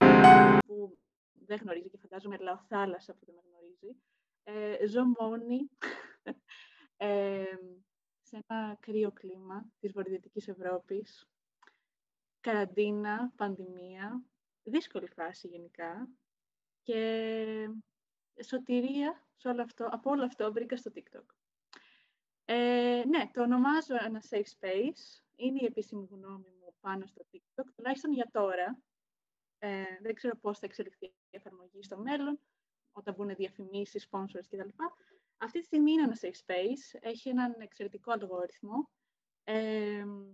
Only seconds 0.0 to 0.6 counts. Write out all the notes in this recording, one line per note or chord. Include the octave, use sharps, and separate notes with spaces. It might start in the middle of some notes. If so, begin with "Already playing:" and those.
D2 C3 F3 G#3 C4
F#5